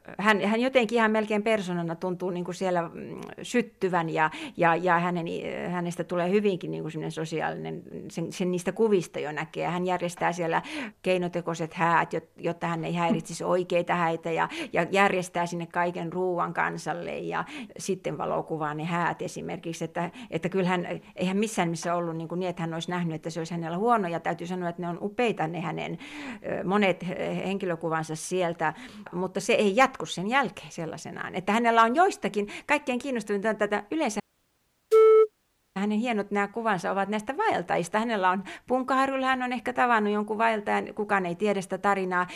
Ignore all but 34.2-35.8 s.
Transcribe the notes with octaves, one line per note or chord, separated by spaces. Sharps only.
A4